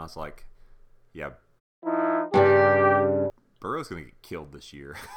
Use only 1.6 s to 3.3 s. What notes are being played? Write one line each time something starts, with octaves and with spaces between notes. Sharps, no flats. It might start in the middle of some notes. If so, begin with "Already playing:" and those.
F3 D#4 E4
G2 C#3 G3 G4